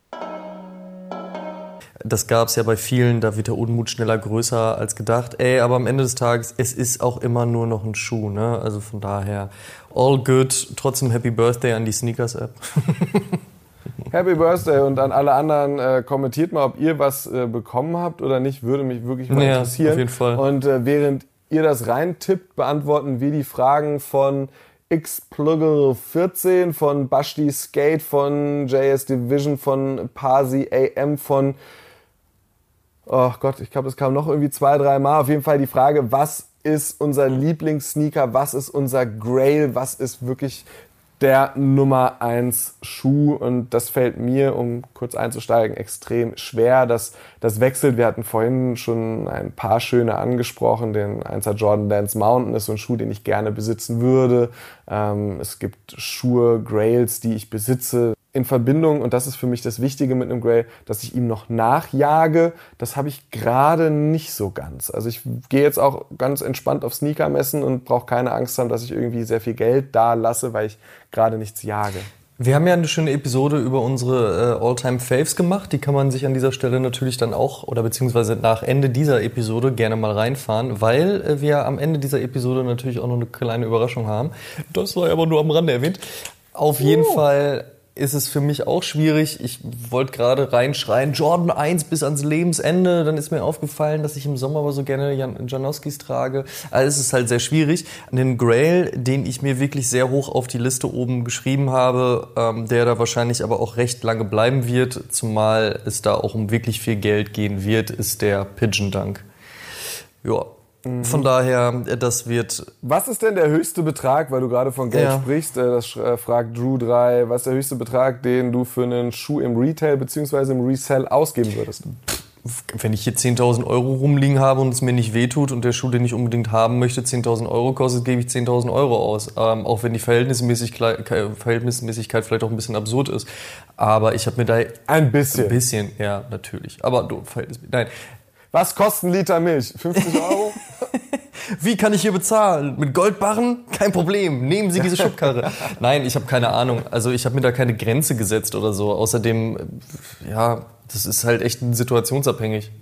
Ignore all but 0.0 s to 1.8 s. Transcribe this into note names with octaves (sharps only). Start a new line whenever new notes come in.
E4
F#3 D#4
E4
D#4